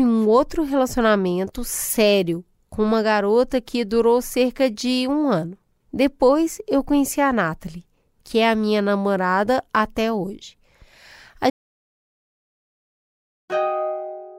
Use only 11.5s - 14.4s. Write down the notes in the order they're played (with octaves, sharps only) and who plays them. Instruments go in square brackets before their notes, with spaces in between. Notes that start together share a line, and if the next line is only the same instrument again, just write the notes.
[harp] F#4 G#4 D#5 G5